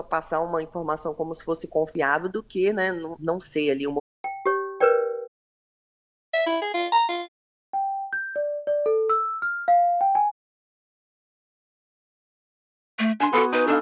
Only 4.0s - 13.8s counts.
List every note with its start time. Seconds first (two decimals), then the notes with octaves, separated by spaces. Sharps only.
4.24 G5
4.46 G4 C#5
4.80 A#4 B4 C#5 D5 G5
6.33 E5
6.46 E4
6.62 G#4
6.74 F4
6.92 A#5
7.08 F4
7.73 G5
8.13 G6
8.36 D5
8.67 D5
8.86 A4
9.10 E6
9.42 F6
9.68 F5
10.01 G5
10.15 G#5
12.99 A3
13.20 D4 G#5 C6
13.33 B3 F#4 A4
13.53 D#4 B4
13.67 D4 A4 D#5 F5